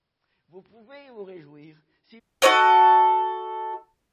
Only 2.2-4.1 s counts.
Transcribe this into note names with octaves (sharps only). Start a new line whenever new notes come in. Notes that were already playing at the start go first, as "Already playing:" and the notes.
F#4 A4 C#5 D#5